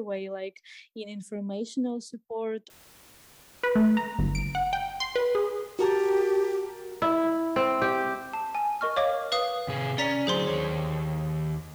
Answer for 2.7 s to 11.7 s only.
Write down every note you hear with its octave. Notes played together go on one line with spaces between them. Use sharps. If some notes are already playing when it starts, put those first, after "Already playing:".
B4
A3
A#5
G1
D7
F#5
G5
C6
B4
G#4
F#4 G4 A#4 A5
E4
C4
G4
A5
G#5
A#4 D#5 C#6 F6
C#5 D#5 F5 D6
B4 F5 D#6
C3 G#4
C#4 D5 A#5 B6
D3 F#3 G#4 C5 C6
D#2 C#5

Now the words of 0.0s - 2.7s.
way, like in informational support